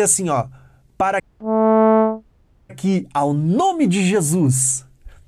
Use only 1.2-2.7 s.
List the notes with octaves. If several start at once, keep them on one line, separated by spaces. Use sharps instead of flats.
A3